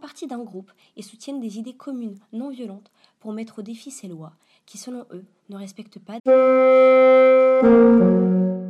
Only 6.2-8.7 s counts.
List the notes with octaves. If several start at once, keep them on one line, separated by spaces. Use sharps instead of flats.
C4
A#3
F#3